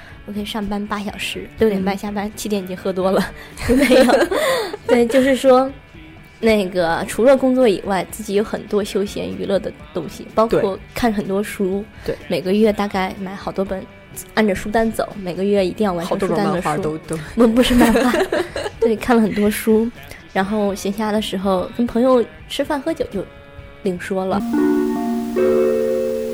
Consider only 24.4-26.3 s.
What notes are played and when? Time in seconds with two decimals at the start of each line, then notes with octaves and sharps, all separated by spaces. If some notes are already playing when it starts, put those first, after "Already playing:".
Already playing: A#3
24.53 D4 F#4
24.96 A#3
25.36 F#4 A4 C5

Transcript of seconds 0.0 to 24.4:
我可以上班八小时，六点半下班，七点已经喝多了，没有。对，就是说，那个除了工作以外，自己有很多休闲娱乐的东西，包括看很多书。对，每个月大概买好多本，按着书单走，每个月一定要完成书单的书。不不是漫画，对，看了很多书，然后闲暇的时候跟朋友吃饭喝酒就另说了。